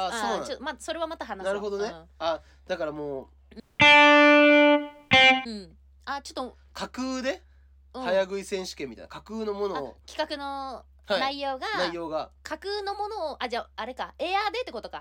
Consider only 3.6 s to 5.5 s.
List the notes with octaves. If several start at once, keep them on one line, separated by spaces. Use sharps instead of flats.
D4
C4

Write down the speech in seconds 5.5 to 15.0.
うん、うんあちょっと、架空で？うん、早食い選手権みたいな。架空のものあを企画のはい。内容が、内容が。架空のものをあじゃああれか。エアーでってことか。